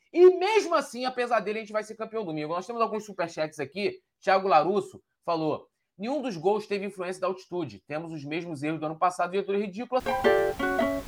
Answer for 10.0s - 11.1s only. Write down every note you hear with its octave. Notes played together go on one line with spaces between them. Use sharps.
C5 G5 B5
F4 G4 A4 D5
C#4 F#4
C#4 D#4 E5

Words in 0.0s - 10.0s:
E mesmo assim, apesar dele, a gente vai ser campeão domingo. Nós temos alguns superchats aqui. Thiago Larusso falou: nenhum dos gols teve influência da altitude. Temos os mesmos erros do ano passado, diretor ridículo.